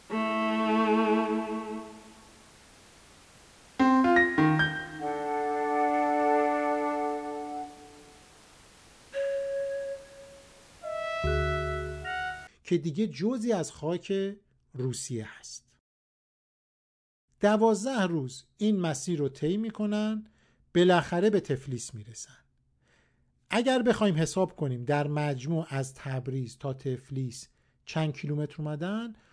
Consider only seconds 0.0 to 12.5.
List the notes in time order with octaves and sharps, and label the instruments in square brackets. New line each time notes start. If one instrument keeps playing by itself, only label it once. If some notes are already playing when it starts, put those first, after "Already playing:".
[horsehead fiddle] A3 E4
[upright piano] C4
F4
A#6
D#3
G6
[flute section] D4 A4 F#5
[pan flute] C#5
[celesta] D#5 [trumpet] E5
[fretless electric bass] D2 [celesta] F#4 G#4 F#6
[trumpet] F#5 [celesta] F6 A#6 F7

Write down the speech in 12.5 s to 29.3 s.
که دیگه جزی از خاک روسیه هست. دوازده روز این مسیر رو طی می‌کنن بالاخره به تفلیس می‌رسن. اگر بخوایم حساب کنیم در مجموع از تبریز تا تفلیس چند کیلومتر اومدن